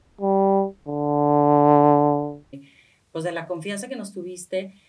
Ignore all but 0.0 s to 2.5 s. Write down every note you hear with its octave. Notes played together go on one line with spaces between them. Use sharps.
G3
D3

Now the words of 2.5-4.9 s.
pues de la confianza que nos tuviste,